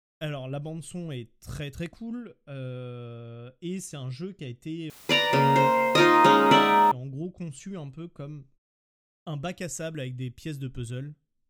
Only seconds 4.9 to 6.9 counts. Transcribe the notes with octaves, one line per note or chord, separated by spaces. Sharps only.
B4 D5 A#5
C#3 A#3
C5
D#4 F4 A#4 D#5
G#3 C#4 D#4
D#4 D5 E5 F#5